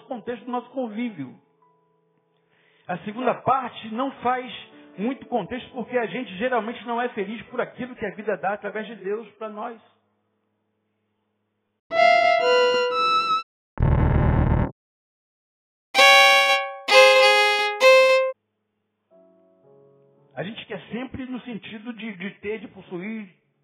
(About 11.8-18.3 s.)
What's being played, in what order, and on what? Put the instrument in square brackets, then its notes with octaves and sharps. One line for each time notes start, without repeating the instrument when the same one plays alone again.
[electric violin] E5 F5
B4 F6
E6
[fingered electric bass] D#1 C#2
[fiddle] C#5 G5
G#4 C5
G#4
C5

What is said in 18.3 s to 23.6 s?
A gente quer sempre no sentido de, de ter, de possuir,